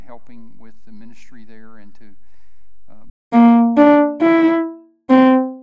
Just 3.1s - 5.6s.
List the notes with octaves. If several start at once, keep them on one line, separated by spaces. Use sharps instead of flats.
A#3
D4
E4
C4